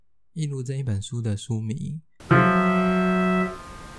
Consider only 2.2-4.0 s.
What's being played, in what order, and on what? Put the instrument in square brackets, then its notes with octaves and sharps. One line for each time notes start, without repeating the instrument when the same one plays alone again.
[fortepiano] F3 [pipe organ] F#3 E5